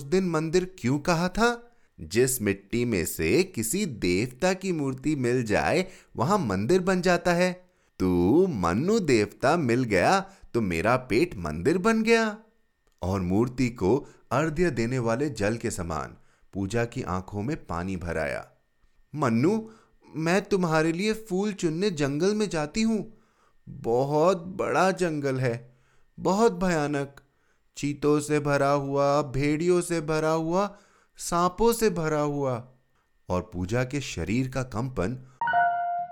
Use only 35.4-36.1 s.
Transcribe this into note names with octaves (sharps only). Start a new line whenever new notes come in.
A#5
F#6
F5